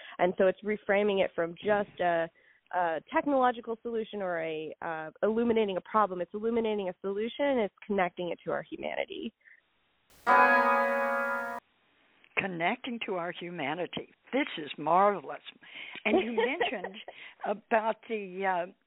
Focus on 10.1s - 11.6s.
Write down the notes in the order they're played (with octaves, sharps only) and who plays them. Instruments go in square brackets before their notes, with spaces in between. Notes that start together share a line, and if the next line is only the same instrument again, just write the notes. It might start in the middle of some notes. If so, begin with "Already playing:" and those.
[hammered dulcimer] A#3 B3 C#5 G#5